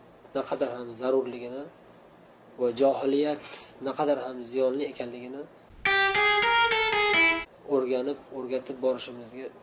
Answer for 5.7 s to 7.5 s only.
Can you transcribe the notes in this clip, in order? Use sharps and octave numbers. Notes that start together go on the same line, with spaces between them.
G4
G#4
A#4
A4
G#4
E4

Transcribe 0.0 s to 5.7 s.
naqadar ham zarurligini va johiliyat naqadar ham ziyonli ekanligini